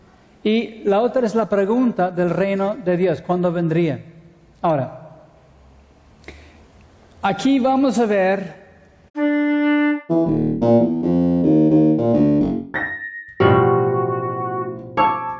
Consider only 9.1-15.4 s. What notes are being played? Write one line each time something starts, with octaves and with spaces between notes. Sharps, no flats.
D4
E3
D#1
A#2
E2
F2
D#2
D#2
A#2
D2
F#1
A6 A#6
A1 B2 F3 G3 F#4 F6
C#5 A5 D6 E6